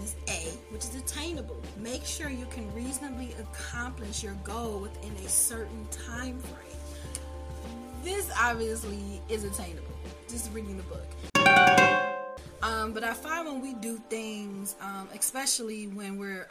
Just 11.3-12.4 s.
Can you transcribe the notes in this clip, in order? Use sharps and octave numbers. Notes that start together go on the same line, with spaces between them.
C#5
G5
F#5
C#5
C5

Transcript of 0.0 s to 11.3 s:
is A, which is attainable. Make sure you can reasonably accomplish your goal within a certain time frame. This obviously is attainable. Just reading the book.